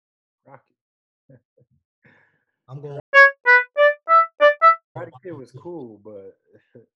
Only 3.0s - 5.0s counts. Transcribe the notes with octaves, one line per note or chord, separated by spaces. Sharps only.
C#5
B4
D5
E5
D5
E5